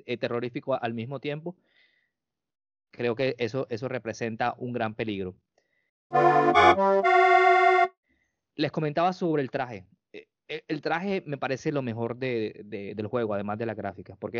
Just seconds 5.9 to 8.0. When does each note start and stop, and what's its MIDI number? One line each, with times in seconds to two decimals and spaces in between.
6.13 6.51 50
6.13 6.51 59
6.13 6.51 65
6.54 6.71 42
6.54 6.71 65
6.54 6.71 68
6.54 6.71 78
6.54 6.71 85
6.54 6.71 86
6.76 6.99 55
7.04 7.84 66
7.04 7.84 77